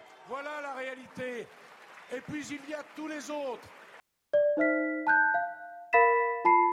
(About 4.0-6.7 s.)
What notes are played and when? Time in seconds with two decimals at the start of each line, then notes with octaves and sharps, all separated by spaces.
4.33 D5
4.57 D#4 C5 E5 F6 B6
5.07 A5 F#6 G6
5.34 F5
5.93 A#4 F5 B5 A6 B6 E7
6.45 F4 A5 B5 C7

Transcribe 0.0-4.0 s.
Voilà la réalité. Et puis il y a tous les autres,